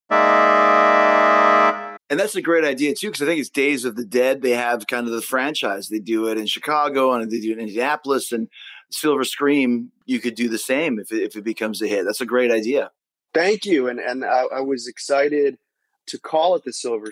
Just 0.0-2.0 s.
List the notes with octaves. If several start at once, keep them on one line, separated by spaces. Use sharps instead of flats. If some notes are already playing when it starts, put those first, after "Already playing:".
G#3 A#3 D#4 D5 E5